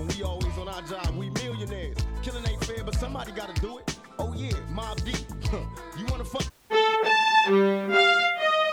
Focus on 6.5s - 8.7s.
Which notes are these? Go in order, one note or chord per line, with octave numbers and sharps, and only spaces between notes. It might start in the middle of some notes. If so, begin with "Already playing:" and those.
A4
A5
G3
F5
D#5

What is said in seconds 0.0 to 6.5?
when we always on our job? We millionaires. Killing ain't fair, but somebody gotta do it. Oh yeah, Mob Deep. you wanna fuck